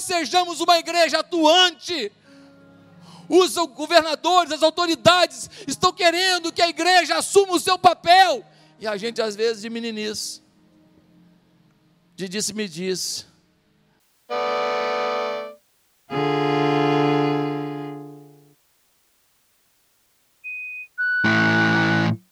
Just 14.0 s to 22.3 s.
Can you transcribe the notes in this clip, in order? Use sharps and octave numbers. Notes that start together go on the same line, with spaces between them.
A3 B3 D5
D3 F4 G#4
D#7
F#6
A2 E3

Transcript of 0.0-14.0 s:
sejamos uma igreja atuante. Os governadores, as autoridades estão querendo que a igreja assuma o seu papel. E a gente, às vezes, de meninice, de disse-me disse,